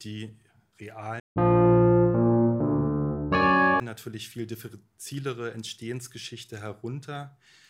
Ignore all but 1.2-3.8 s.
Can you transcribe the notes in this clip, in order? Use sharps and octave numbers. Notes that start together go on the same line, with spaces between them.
A#1 F3
A#2
D2
F#2 C#5 D5 G#5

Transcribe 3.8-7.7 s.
natürlich viel diffizilere Entstehensgeschichte herunter.